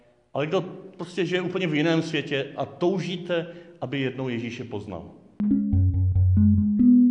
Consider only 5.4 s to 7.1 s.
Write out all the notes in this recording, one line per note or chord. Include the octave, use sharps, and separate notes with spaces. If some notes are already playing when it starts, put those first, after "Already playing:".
Already playing: G#3
C#4
F#2
F#2
F#2
G#3
G#3
B3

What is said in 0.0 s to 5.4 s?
ale kdo prostě žije úplně v jiném světě a toužíte, aby jednou Ježíše poznal.